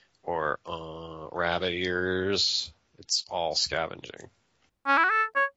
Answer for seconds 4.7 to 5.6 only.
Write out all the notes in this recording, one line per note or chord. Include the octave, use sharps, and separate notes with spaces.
C#4
E4
F#4
A4
C#5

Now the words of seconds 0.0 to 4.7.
or uh, rabbit ears. It's all scavenging.